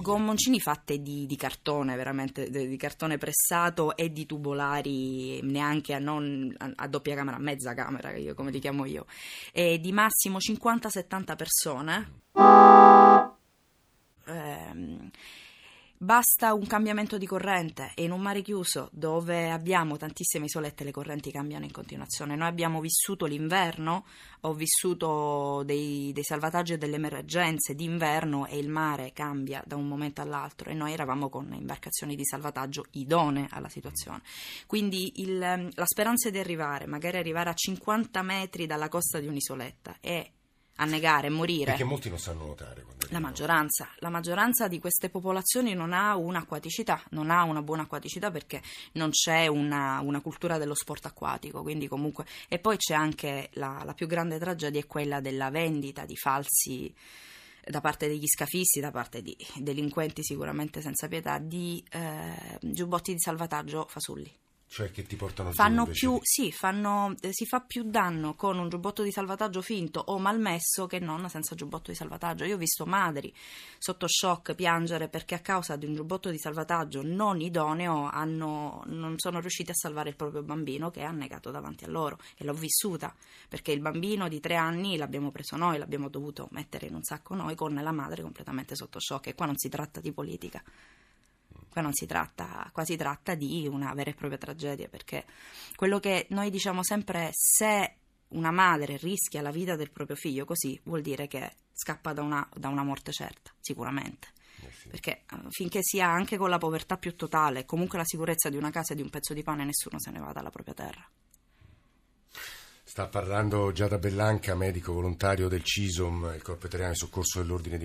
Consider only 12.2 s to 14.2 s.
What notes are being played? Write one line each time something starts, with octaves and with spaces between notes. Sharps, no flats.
G#3 B3 E4 G4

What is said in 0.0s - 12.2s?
Gommoncini fatte di, di, cartone, veramente, di cartone pressato e di tubolari neanche a, non, a, a doppia camera, a mezza camera, io, come li chiamo io, e di massimo 50-70 persone.